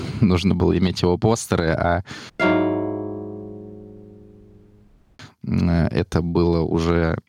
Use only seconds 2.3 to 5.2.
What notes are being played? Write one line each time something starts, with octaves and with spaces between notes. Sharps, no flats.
G#2 F#3 E4 F5